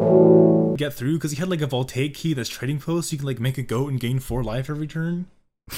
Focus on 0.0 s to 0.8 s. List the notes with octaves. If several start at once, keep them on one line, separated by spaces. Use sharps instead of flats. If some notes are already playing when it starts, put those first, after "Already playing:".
Already playing: A2 E3 G3
F#4